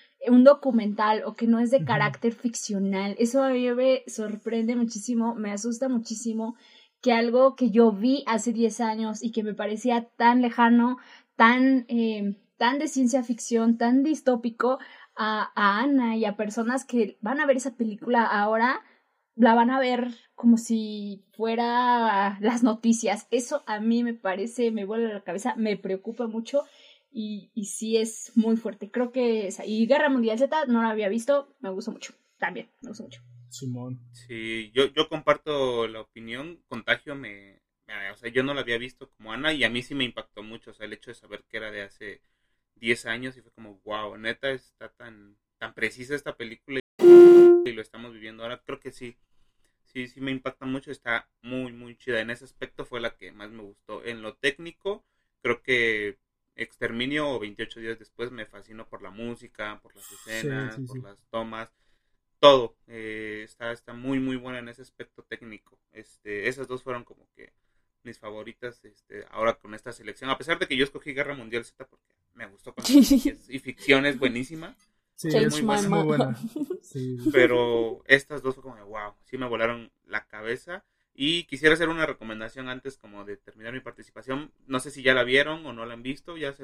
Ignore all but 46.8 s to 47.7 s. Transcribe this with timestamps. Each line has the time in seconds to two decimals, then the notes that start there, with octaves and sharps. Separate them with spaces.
47.02 F4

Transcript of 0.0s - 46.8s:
un documental o que no es de carácter ficcional. Eso a mí me sorprende muchísimo, me asusta muchísimo que algo que yo vi hace 10 años y que me parecía tan lejano, tan, eh, tan de ciencia ficción, tan distópico, a, a Ana y a personas que van a ver esa película ahora, la van a ver como si fuera las noticias. Eso a mí me parece, me vuelve a la cabeza, me preocupa mucho y, y sí es muy fuerte. Creo que esa. Y Guerra Mundial Z no la había visto, me gustó mucho. También, me gustó mucho. Simón. Sí, yo, yo comparto la opinión. Contagio me, O sea, yo no la había visto como Ana y a mí sí me impactó mucho. O sea, el hecho de saber que era de hace 10 años y fue como, wow, neta, está tan, tan precisa esta película